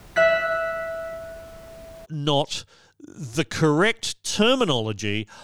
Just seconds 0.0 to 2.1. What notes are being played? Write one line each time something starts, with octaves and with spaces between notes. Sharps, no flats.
E5 F#6 B6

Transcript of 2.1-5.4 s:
not the correct terminology